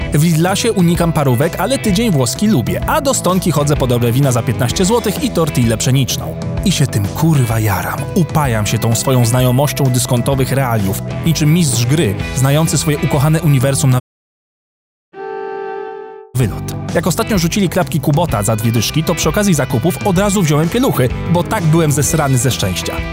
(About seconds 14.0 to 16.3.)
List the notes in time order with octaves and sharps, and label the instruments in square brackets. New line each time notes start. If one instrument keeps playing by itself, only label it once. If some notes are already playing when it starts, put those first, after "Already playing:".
[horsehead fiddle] G4 A4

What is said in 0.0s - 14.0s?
W Lidlasie unikam parówek, ale tydzień włoski lubię, a do stonki chodzę po dobre wina za 15 zł i tortillę pszeniczną. I się tym kurwa jaram. Upajam się tą swoją znajomością dyskontowych realiów, niczym mistrz gry, znający swoje ukochane uniwersum na